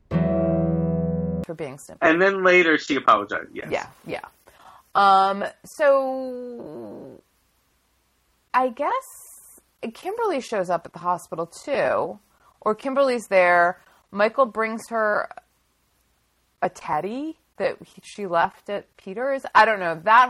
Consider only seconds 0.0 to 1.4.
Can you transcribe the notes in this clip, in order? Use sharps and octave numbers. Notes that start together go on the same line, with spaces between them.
E2 E3 F#3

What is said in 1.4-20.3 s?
for being snippy. And then later she apologized. Yes. Yeah. Yeah. Um, so I guess Kimberly shows up at the hospital too, or Kimberly's there. Michael brings her a teddy that he, she left at Peter's. I don't know. That